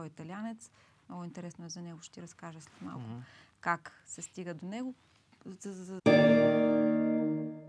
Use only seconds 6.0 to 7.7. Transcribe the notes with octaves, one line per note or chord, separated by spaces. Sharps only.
D#3 A#3 D#4 D5